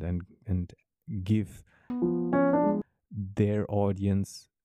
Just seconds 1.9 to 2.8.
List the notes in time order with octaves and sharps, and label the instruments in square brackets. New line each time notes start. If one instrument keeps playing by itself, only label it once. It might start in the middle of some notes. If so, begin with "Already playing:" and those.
Already playing: [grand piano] B3
F3
[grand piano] F3 [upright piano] C#4
[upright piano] D4
[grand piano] G#3